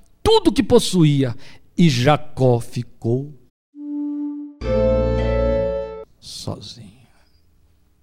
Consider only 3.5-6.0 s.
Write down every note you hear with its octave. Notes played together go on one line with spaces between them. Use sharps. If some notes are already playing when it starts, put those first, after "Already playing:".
D4
A#1 A3 A4 C5 D6
C#5 E5 G5